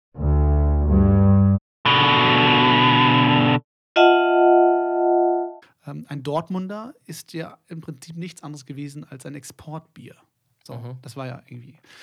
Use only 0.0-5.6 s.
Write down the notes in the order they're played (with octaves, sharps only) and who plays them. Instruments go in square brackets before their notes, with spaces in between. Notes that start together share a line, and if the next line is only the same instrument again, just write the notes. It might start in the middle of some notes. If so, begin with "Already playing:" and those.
[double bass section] D2
G2
[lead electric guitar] B2 D3
[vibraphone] F4 D#5 E5 F#5 A5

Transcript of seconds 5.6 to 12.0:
ähm, ein Dortmunder ist ja im Prinzip nichts anderes gewesen als ein Exportbier. So, Mhm. das war ja irgendwie.